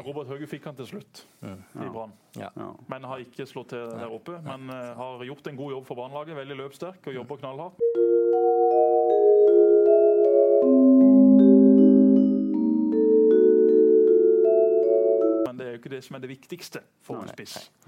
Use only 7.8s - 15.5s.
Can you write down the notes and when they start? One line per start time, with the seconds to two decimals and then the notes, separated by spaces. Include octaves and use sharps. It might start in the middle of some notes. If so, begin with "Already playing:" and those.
Already playing: A#4
7.95 F4
8.33 F#5
8.71 D#5
9.10 G#4
9.48 F4
9.86 E5
10.25 C#5
10.62 C4
11.01 G#3
11.39 G4
11.78 D#4
12.16 D#4
12.54 A#3
12.92 A4
13.31 F#4
13.69 A4
14.07 F4
14.45 E5
14.83 C#5
15.21 E4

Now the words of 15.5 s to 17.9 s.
Men det er jo ikke det som er det viktigste for en spiss.